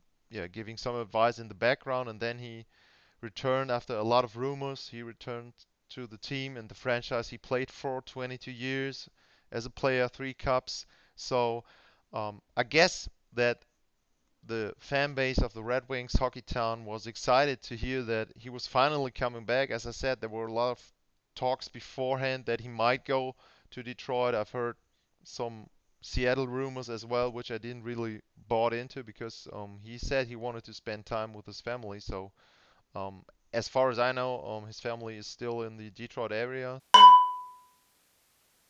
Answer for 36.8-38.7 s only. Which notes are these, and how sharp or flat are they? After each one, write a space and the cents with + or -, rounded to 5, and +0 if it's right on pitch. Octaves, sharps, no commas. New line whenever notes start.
B5 +15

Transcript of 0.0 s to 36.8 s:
yeah giving some advice in the background, and then he returned after a lot of rumors. He returned to the team and the franchise he played for 22 years as a player, three cups. So um, I guess that the fan base of the Red Wings Hockey Town was excited to hear that he was finally coming back. As I said, there were a lot of talks beforehand that he might go to Detroit. I've heard some Seattle rumors as well, which I didn't really bought into because um, he said he wanted to spend time with his family. So Um, as far as I know, um, his family is still in the Detroit area,